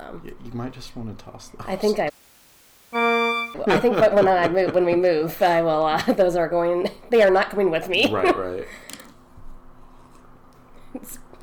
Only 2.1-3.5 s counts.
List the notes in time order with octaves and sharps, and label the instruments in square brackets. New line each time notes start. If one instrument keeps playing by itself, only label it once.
[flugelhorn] A#3 [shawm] D6